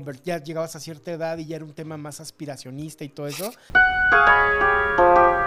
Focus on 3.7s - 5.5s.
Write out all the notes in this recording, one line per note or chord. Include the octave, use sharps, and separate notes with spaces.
F#5
G#4 F5 G#5 C#6
C#5 D#5 B5
G4
F3
G4